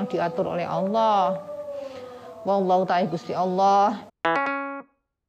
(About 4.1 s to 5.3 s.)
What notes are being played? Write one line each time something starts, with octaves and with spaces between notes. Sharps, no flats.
E3
C#4
C#4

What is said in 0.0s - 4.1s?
diatur oleh Allah. Wallahu ta'ala Gusti Allah